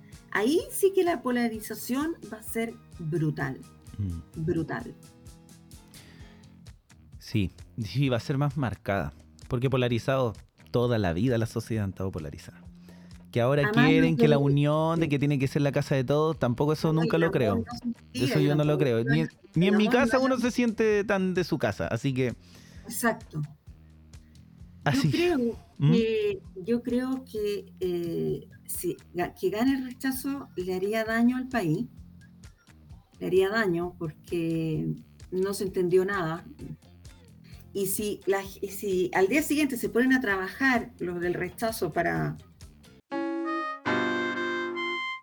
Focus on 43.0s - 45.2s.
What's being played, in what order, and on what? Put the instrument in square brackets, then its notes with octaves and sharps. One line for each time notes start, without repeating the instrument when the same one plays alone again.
[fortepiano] C#4 [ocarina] E4
[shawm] D#5
[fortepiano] G2 B2 [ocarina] F4 [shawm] C5
[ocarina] F4 [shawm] C5
[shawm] C6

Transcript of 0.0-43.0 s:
ahí sí que la polarización va a ser brutal. Mm. Brutal. Sí, sí, va a ser más marcada. Porque polarizado, toda la vida la sociedad ha estado polarizada. Que ahora quieren que la unión, de que tiene que ser la casa de todos, tampoco eso nunca lo creo. Eso yo no lo creo. Ni, ni en mi casa uno se siente tan de su casa, así que... Exacto. Yo creo ¿Mm? que, yo creo que eh, si, que gane el rechazo le haría daño al país, le haría daño porque no se entendió nada. Y si, la, si al día siguiente se ponen a trabajar los del rechazo para